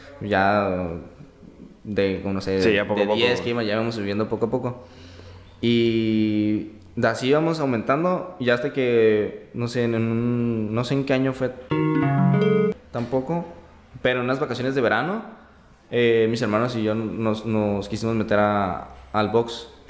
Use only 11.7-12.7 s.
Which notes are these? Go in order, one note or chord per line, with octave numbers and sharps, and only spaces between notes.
D#3 F#4
C#4
C#3
F#3
G#3
A4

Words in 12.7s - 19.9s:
tampoco, pero en unas vacaciones de verano, eh, mis hermanos y yo nos, nos quisimos meter a, al box.